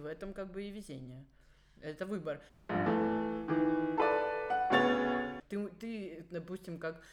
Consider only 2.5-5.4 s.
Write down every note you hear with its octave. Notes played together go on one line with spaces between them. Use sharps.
A#1 G2
E3 A3
D#3 E3
A4 B4 D5
F#5
D2 C#3 B3 C#5 A6 F7